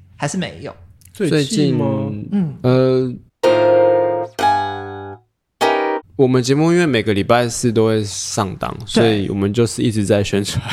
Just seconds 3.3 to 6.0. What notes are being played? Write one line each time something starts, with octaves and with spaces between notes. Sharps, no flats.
A2 D#3 F3 A#3 C5 A#5
G2 F#5 G#5
C#4 D#4 G4 A#4 B4